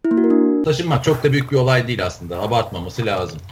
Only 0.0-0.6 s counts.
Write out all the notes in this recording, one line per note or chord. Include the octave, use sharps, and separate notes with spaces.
E4
A#3
F#4
A#4
D4